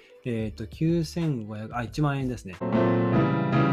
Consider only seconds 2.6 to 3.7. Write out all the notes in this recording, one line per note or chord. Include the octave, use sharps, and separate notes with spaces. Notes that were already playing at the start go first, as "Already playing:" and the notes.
Already playing: A#2 F#3 A3 C4
A#2 F#3 A3 C4
C#3 E3 G3
C#3 E3 G3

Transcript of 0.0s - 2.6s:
えっ、ー、と、9500、あ、1万円ですね。